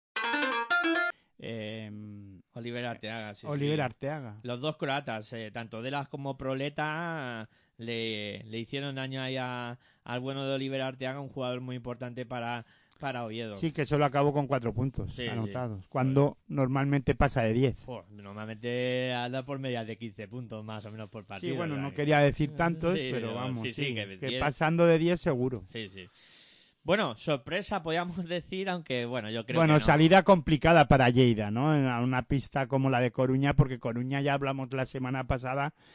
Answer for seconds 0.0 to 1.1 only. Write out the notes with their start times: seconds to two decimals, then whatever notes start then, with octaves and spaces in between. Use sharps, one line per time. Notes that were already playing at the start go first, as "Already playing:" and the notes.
0.16 A3
0.24 A#3
0.33 D4
0.42 C4
0.52 A#3
0.70 F4
0.84 E4
0.95 F4